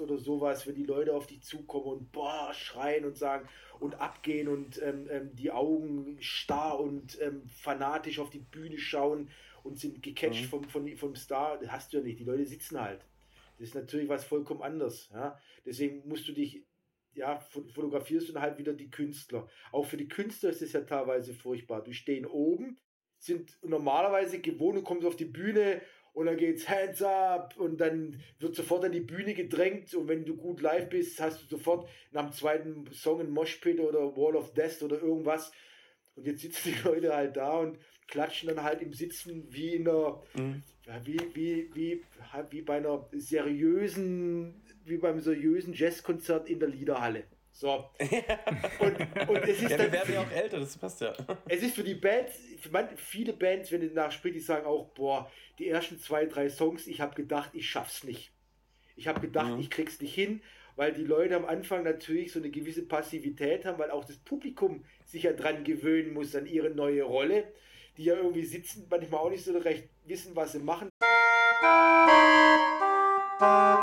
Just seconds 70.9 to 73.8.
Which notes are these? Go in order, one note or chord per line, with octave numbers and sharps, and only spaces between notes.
A#4 F5
E4 G5
D#4 C#5 B5 C6
G4
G#3 G4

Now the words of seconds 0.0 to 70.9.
oder sowas, wenn die Leute auf dich zukommen und boah, schreien und sagen und abgehen und ähm, ähm, die Augen starr und ähm, fanatisch auf die Bühne schauen und sind gecatcht mhm. vom, vom, vom Star, das hast du ja nicht. Die Leute sitzen halt. Das ist natürlich was vollkommen anders. Ja? Deswegen musst du dich ja, fotografierst du dann halt wieder die Künstler. Auch für die Künstler ist es ja teilweise furchtbar. Die stehen oben, sind normalerweise gewohnt und kommen auf die Bühne und dann geht's Hands up und dann wird sofort an die Bühne gedrängt und wenn du gut live bist, hast du sofort nach dem zweiten Song ein Moshpit oder Wall of Death oder irgendwas und jetzt sitzen die Leute halt da und klatschen dann halt im Sitzen wie in einer, mhm. wie, wie, wie, wie bei einer seriösen, wie beim seriösen Jazzkonzert in der Liederhalle. So. und, und es ist ja, wir werden ja auch älter, das passt ja. Es ist für die Bands, für man, viele Bands, wenn du nachspielst, die sagen auch, boah, die ersten zwei, drei Songs, ich habe gedacht, ich schaff's nicht. Ich habe gedacht, mhm. ich krieg's nicht hin, weil die Leute am Anfang natürlich so eine gewisse Passivität haben, weil auch das Publikum sich ja dran gewöhnen muss an ihre neue Rolle, die ja irgendwie sitzen, manchmal auch nicht so recht wissen, was sie machen